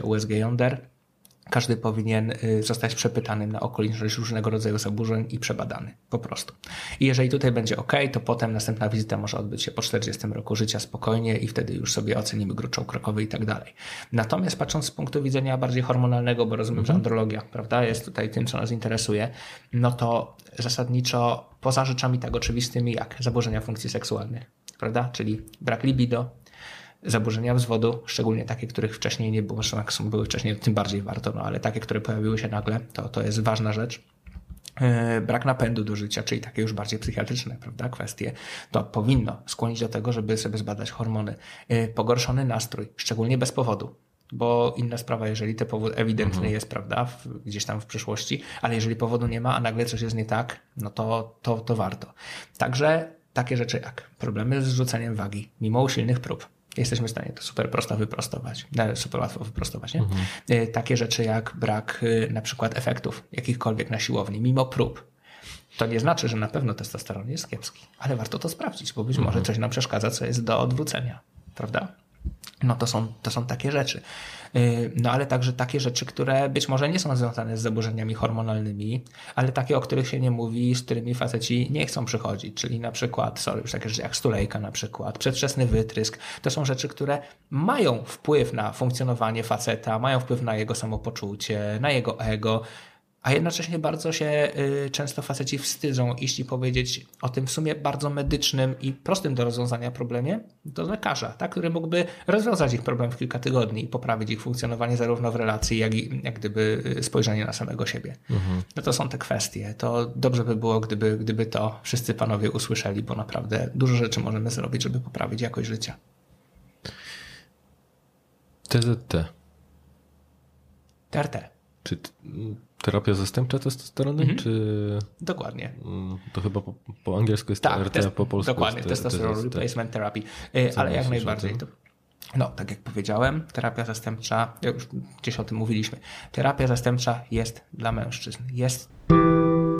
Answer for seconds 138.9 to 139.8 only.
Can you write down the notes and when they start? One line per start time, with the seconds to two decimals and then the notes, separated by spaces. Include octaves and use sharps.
139.10 E3 G4 B4 D6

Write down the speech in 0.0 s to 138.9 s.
USG jąder, każdy powinien y, zostać przepytany na okoliczność różnego rodzaju zaburzeń i przebadany. Po prostu. I jeżeli tutaj będzie ok, to potem następna wizyta może odbyć się po 40 roku życia spokojnie i wtedy już sobie ocenimy gruczoł krokowy i tak dalej. Natomiast patrząc z punktu widzenia bardziej hormonalnego, bo rozumiem, że mhm. andrologia, prawda, jest tutaj tym, co nas interesuje, no to zasadniczo poza rzeczami tak oczywistymi jak zaburzenia funkcji seksualnych, prawda, czyli brak libido, zaburzenia wzwodu, szczególnie takie, których wcześniej nie było, zresztą jak są były wcześniej, tym bardziej warto, no ale takie, które pojawiły się nagle, to, to jest ważna rzecz. E, brak napędu do życia, czyli takie już bardziej psychiatryczne, prawda, kwestie, to powinno skłonić do tego, żeby sobie zbadać hormony. E, pogorszony nastrój, szczególnie bez powodu, bo inna sprawa, jeżeli ten powód ewidentny mhm. jest, prawda, w, gdzieś tam w przyszłości, ale jeżeli powodu nie ma, a nagle coś jest nie tak, no to, to, to warto. Także takie rzeczy jak problemy z rzuceniem wagi, mimo usilnych prób, jesteśmy w stanie to super prosto wyprostować, super łatwo wyprostować. Nie? Mhm. E, takie rzeczy jak brak e, na przykład efektów jakichkolwiek na siłowni, mimo prób. To nie znaczy, że na pewno testosteron jest kiepski, ale warto to sprawdzić, bo być mhm. może coś nam przeszkadza, co jest do odwrócenia. Prawda? No to są, to są takie rzeczy. Y, no ale także takie rzeczy, które być może nie są związane z zaburzeniami hormonalnymi, ale takie, o których się nie mówi, z którymi faceci nie chcą przychodzić, czyli na przykład, sorry, już takie rzeczy jak stulejka na przykład, przedwczesny wytrysk. To są rzeczy, które mają wpływ na funkcjonowanie faceta, mają wpływ na jego samopoczucie, na jego ego, a jednocześnie bardzo się y, często faceci wstydzą iść i powiedzieć o tym w sumie bardzo medycznym i prostym do rozwiązania problemie do lekarza, tak, który mógłby rozwiązać ich problem w kilka tygodni i poprawić ich funkcjonowanie zarówno w relacji, jak i jak gdyby y, spojrzenie na samego siebie. Mhm. No to są te kwestie. To dobrze by było, gdyby, gdyby to wszyscy panowie usłyszeli, bo naprawdę dużo rzeczy możemy zrobić, żeby poprawić jakość życia. TZT. TRT. Czy terapia zastępcza testosterony, mhm. czy... Dokładnie. Mm, to chyba po, po angielsku jest tak, TRT, a po polsku Dokładnie, testosterone replacement therapy. Y, ale jak najbardziej. To, no, tak jak powiedziałem, terapia zastępcza, już gdzieś o tym mówiliśmy, terapia zastępcza jest dla mężczyzn. Jest